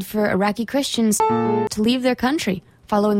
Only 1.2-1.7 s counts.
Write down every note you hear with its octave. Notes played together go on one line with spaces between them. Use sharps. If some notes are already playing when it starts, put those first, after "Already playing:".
Already playing: A4 A5
A#2
G#3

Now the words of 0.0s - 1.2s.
for Iraqi Christians